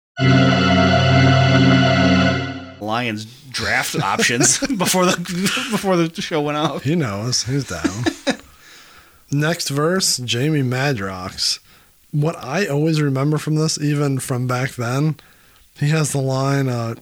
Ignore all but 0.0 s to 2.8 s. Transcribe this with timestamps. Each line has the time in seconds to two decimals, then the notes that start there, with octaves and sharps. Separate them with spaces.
0.15 F#2 C3 E5 F5 F#6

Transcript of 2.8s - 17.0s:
Lions draft options before the before the show went out. He knows. He's down. Next verse, Jamie Madrox. What I always remember from this, even from back then, he has the line, uh,